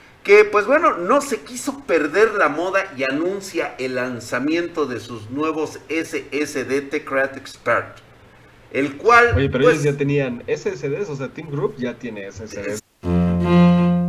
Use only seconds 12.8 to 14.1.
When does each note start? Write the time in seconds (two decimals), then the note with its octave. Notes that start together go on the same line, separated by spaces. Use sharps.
13.04 F2
13.42 F3